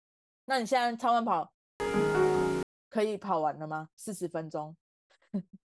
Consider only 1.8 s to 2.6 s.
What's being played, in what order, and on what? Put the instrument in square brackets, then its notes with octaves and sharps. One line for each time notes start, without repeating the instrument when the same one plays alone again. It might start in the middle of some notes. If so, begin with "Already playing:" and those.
Already playing: [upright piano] F#2 G#4 A#4
D#3 G#3 G#4
F#4
F#2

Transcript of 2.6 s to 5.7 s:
可以跑完了吗？四十分钟。